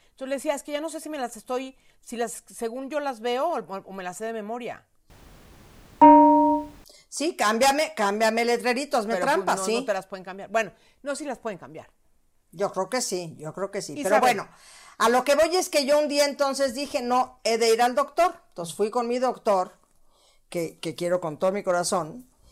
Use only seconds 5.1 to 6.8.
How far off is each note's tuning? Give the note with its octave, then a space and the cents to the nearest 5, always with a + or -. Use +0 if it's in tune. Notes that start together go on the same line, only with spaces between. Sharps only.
D4 +0 D5 +35 A#5 +5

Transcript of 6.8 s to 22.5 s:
Sí, cámbiame, cámbiame letreritos, me Pero pues, trampas, no, sí. no te las pueden cambiar. Bueno, no, sí las pueden cambiar. Yo creo que sí, yo creo que sí. Pero bueno, a lo que voy es que yo un día entonces dije, no, he de ir al doctor. Entonces fui con mi doctor, que, que quiero con todo mi corazón,